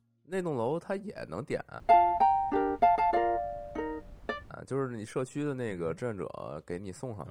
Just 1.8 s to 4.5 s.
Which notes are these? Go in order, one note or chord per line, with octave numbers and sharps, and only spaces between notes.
F4 A#4 F5 A5
G5 A#5
D4 G4 A#4
F5 A5
F5 A5
F4 A#4 D5 F5
D#4 A#4
D5